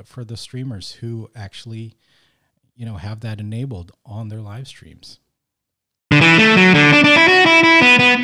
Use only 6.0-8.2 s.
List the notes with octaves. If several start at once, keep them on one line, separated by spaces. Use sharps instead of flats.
D3
E3
A3
F#3
D3
D4
D4
E4
F#4
E4
E4
B3
B3